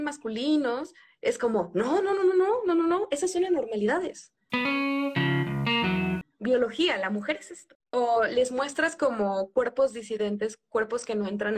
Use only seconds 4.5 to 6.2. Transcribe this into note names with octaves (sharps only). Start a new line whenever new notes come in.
B3
C#4
C#3 F3
C#2
A#3
E2 F#3